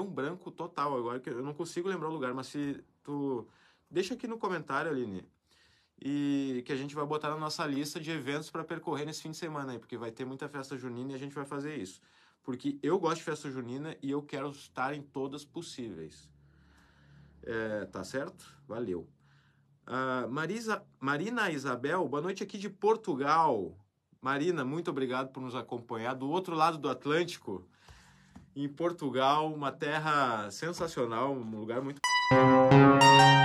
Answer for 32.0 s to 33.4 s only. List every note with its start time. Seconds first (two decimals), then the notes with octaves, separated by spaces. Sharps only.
32.04 B5
32.31 C3
32.71 C#3
33.01 A#5
33.19 G5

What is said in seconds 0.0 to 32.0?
um branco total agora, que eu não consigo lembrar o lugar, mas se tu... Deixa aqui no comentário, Aline, e que a gente vai botar na nossa lista de eventos para percorrer nesse fim de semana aí, porque vai ter muita festa junina e a gente vai fazer isso. Porque eu gosto de festa junina e eu quero estar em todas possíveis. É, tá certo? Valeu. Uh, Marisa, Marina Isabel, boa noite aqui de Portugal. Marina, muito obrigado por nos acompanhar do outro lado do Atlântico em Portugal, uma terra sensacional, um lugar muito